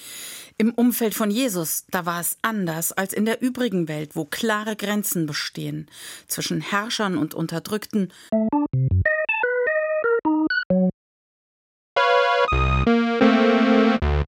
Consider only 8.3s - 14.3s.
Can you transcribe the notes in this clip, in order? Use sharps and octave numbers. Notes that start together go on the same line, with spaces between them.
A3
D4
C3
F#2
D#5
A5
B4
D#5
A#4
D#4
F#6
F#3
B4 C#5 F5
C2 D#6
A#3
A3 A#3 C4
D2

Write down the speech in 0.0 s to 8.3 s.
Im Umfeld von Jesus, da war es anders als in der übrigen Welt, wo klare Grenzen bestehen zwischen Herrschern und Unterdrückten,